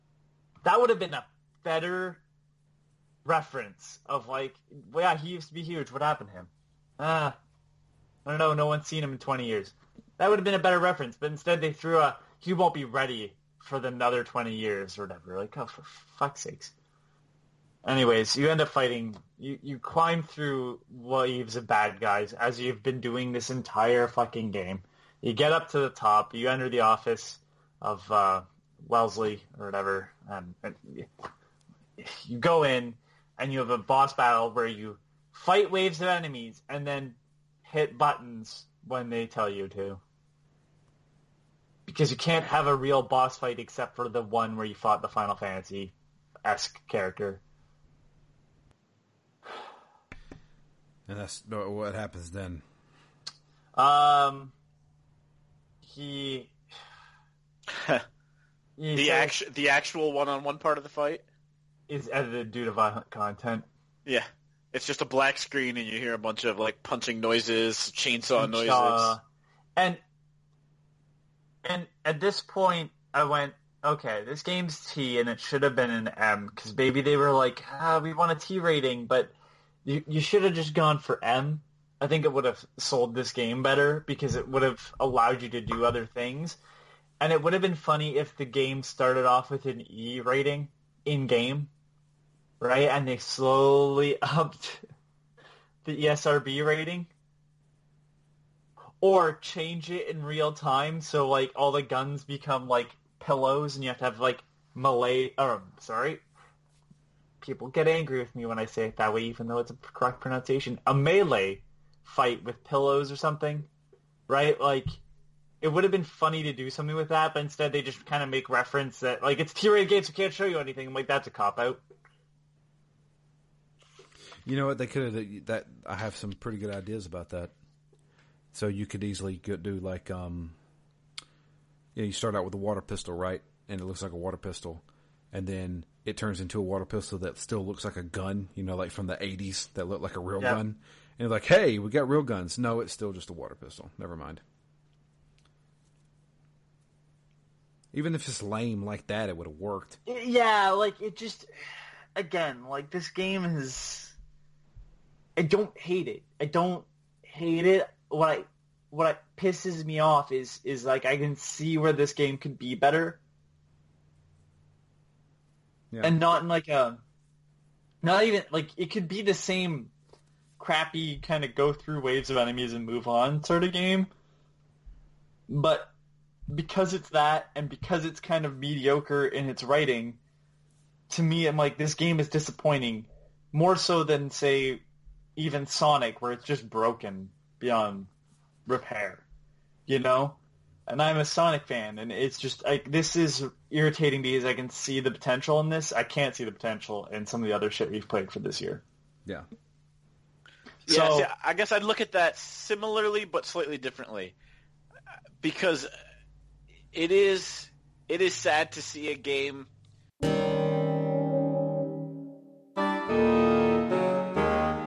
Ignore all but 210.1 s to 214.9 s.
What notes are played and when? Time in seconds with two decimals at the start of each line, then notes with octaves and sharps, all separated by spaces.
210.23 D#3 G3 C4 C#4
212.77 G3 D4 E4 D5
213.09 D#2 A#2 D#4 E4 A4 D#5
213.91 C#3 F#3
214.36 D#2 D#3 G#3